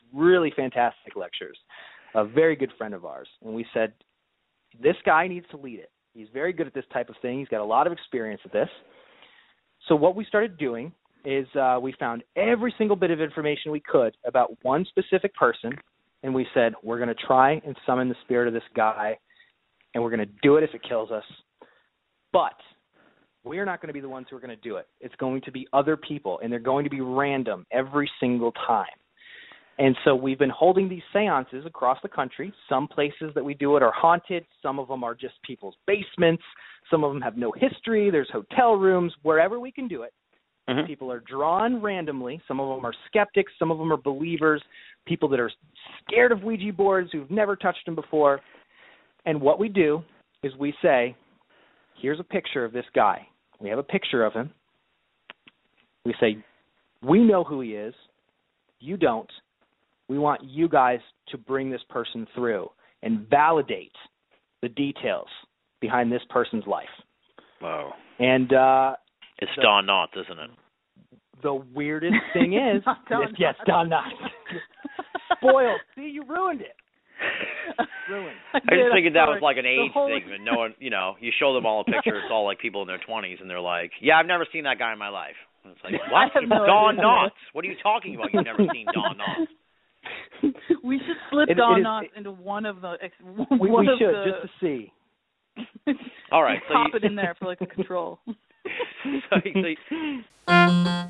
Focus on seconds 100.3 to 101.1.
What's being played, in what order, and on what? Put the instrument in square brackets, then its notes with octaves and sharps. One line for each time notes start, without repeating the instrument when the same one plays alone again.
[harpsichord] F3 [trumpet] F4
[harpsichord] F3
F3